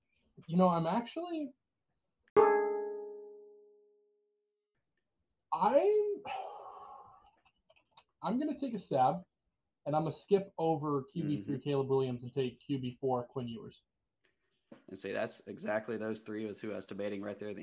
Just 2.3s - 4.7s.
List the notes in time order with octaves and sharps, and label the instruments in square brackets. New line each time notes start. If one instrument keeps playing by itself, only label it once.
[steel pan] G#4 A4